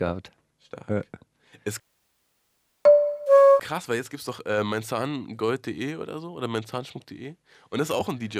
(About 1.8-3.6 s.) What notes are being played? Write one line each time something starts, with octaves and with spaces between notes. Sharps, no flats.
D5
C#5